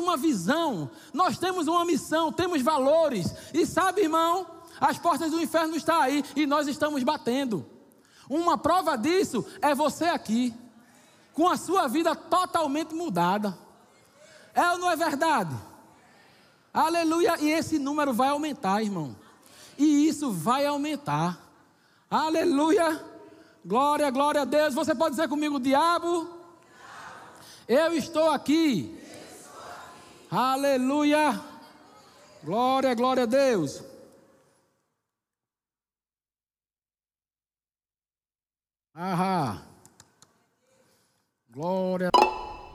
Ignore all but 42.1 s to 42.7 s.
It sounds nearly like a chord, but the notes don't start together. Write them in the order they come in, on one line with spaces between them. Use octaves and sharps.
B5 G#5 A5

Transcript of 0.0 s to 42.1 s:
uma visão, nós temos uma missão, temos valores. E sabe, irmão, as portas do inferno estão aí e nós estamos batendo. Uma prova disso é você aqui, com a sua vida totalmente mudada. É ou não é verdade? Aleluia. E esse número vai aumentar, irmão. E isso vai aumentar. Aleluia. Glória, glória a Deus. Você pode dizer comigo, diabo? Eu estou aqui. Aleluia. Glória, glória a Deus. Ahá. Glória